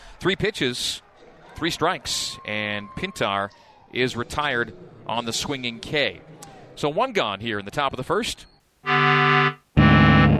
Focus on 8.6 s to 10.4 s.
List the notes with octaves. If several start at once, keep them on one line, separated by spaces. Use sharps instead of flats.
D3 B3 G4
D2 G#2 E3 C4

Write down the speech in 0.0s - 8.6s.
Three pitches, three strikes, and Pintar is retired on the swinging K. So one gone here in the top of the first.